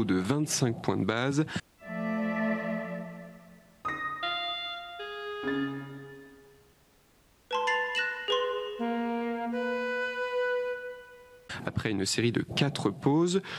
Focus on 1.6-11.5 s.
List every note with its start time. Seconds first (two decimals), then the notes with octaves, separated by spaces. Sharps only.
1.83 F3 A3 D5 E5
3.85 D#6 A#6
4.23 F5
5.00 G#4
5.43 C#3 A6
7.51 B4 A5 C6
7.67 B5 A6 C7 F7
7.95 F#6 A#6 E7 F#7
8.28 G#4 B4 C6
8.79 A#3
9.52 B4